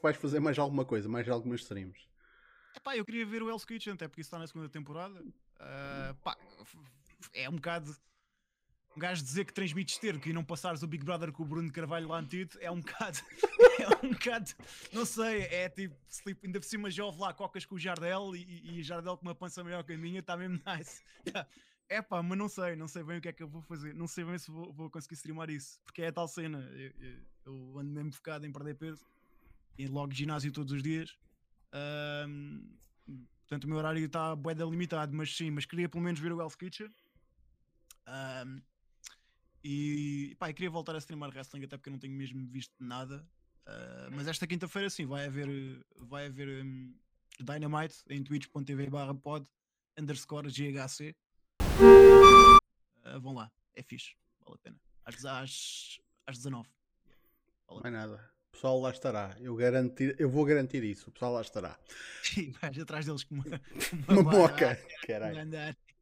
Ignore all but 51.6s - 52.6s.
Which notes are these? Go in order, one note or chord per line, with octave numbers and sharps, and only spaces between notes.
A#3 G4
D6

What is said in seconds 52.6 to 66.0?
Uh, vão lá, é fixe, vale a pena. Às, às, às 19. Vale Não é nada pessoal lá estará. Eu, garantir, eu vou garantir isso. O pessoal lá estará. Sim, vais atrás deles com uma, uma, uma boca. Caralho.